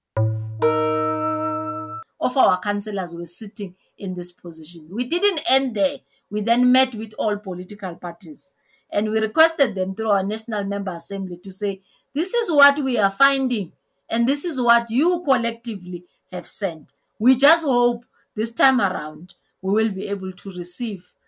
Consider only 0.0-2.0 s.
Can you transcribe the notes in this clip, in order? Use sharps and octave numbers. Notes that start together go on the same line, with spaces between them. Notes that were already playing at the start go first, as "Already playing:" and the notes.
A2
D#4 A#4 E6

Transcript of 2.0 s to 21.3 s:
of our councillors were sitting in this position. We didn't end there. We then met with all political parties and we requested them through our National Member Assembly to say, this is what we are finding and this is what you collectively have sent. We just hope this time around we will be able to receive